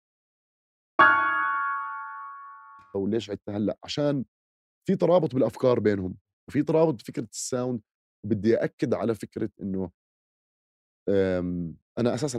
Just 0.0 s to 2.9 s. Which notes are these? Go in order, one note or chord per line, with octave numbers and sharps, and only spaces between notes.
A5 C#6 D#6 F6 F#6 G#6